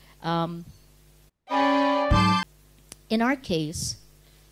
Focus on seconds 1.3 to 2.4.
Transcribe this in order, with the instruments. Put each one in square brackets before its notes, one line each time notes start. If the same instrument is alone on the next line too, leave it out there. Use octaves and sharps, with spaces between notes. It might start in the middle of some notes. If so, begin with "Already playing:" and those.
[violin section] C#4 G#4 G5 [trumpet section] D5 [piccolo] B5
[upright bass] G#2 F#3 [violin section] A5 C6 G6 [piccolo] D6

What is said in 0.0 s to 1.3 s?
Um,